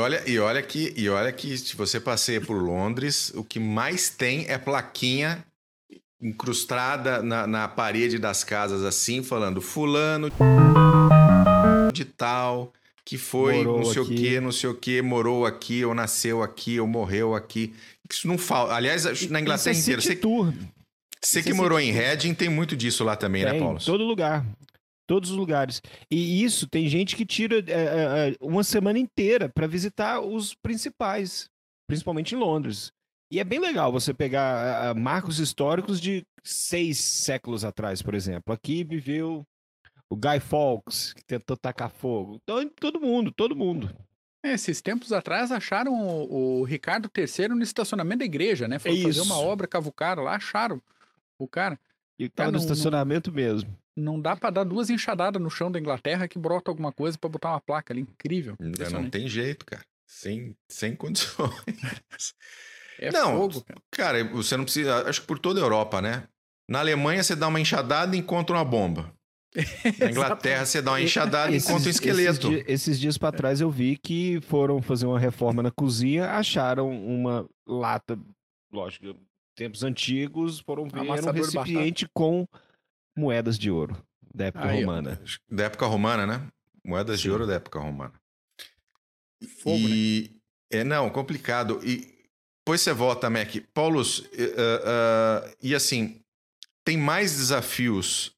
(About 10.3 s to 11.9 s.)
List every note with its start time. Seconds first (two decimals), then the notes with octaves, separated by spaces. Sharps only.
10.40 C3 A4
10.58 D#3
10.75 D#3 B4
10.93 D#3
11.11 D#3 D#5
11.29 F#2
11.46 F#2 D#5
11.64 A3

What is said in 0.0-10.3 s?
olha, e, olha que, e olha que se você passeia por Londres, o que mais tem é plaquinha incrustada na, na parede das casas assim, falando fulano